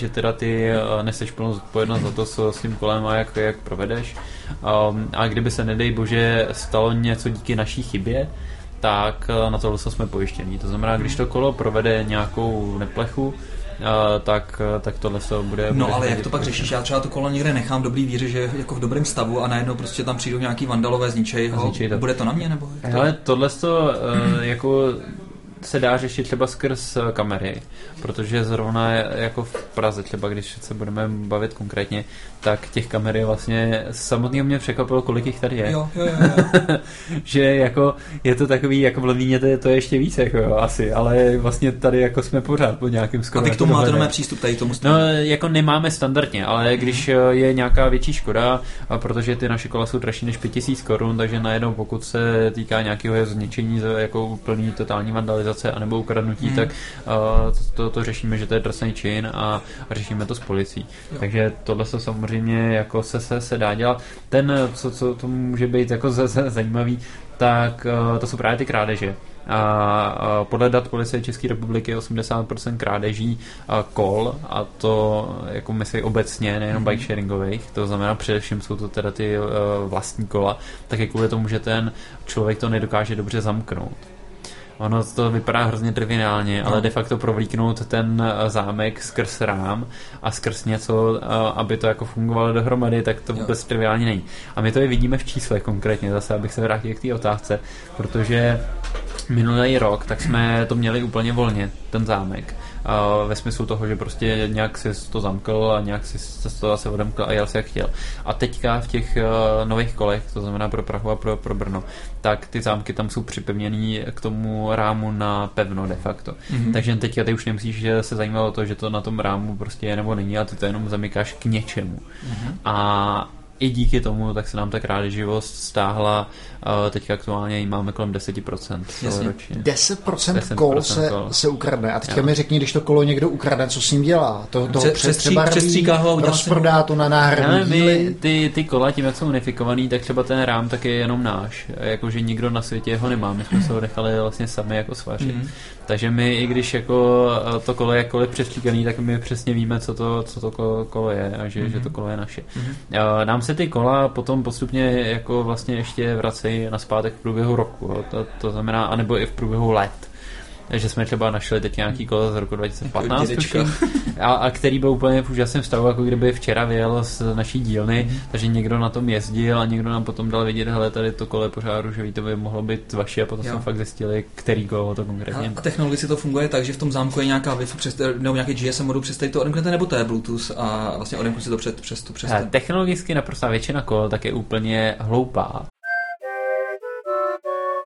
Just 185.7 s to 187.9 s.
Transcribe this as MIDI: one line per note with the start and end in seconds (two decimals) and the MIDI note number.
185.84 186.12 77
185.84 186.12 91
186.21 186.73 67
186.21 186.73 72
186.21 186.73 75
186.81 186.99 69
186.81 186.99 71
187.05 187.34 65
187.05 187.34 66
187.05 187.34 74
187.05 187.34 88
187.43 187.78 66
187.43 187.78 73
187.43 187.78 74
187.43 187.78 85